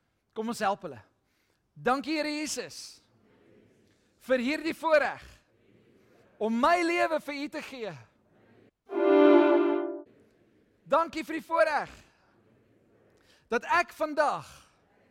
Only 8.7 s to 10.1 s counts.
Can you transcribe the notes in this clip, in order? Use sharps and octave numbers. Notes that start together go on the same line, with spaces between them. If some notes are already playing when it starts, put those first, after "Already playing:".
D4 E4 F4 G4